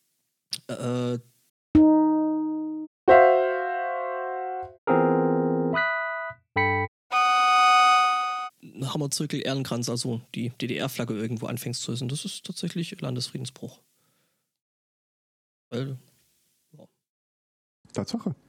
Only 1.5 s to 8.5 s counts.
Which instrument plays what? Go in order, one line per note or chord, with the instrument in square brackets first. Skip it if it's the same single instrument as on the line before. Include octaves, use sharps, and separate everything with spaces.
[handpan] D#4
[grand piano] F#4 C5 E5 F5
[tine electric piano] E3 B3 C4 F4 G#4 A#4
E5 B5 D#6 F#6 B6
G2 A4 G5 B5 B6 C#7
[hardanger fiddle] F#5 D#6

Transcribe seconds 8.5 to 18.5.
Hammerzirkel Ehrenkranz, also die DDR-Flagge irgendwo anfängst zu essen. Das ist tatsächlich Landesfriedensbruch. Weil, Tatsache.